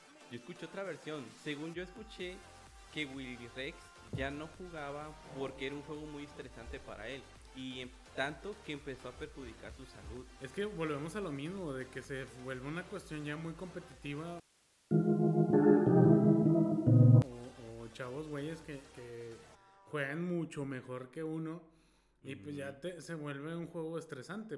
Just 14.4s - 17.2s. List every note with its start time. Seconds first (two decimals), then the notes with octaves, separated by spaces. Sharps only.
14.91 D#3 E3 G#3 F4
15.53 G#3 D4 F4 F#4 G#4 A4
15.86 C3 F3 D#4 G4
16.05 D#3 G#3 E4
16.46 E3 D#4 E4
16.87 A#2 C#3 B3 C4 D#4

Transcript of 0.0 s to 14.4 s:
Yo escuché otra versión. Según yo escuché que Willy Rex ya no jugaba porque era un juego muy estresante para él. Y en tanto que empezó a perjudicar su salud. Es que volvemos a lo mismo, de que se vuelve una cuestión ya muy competitiva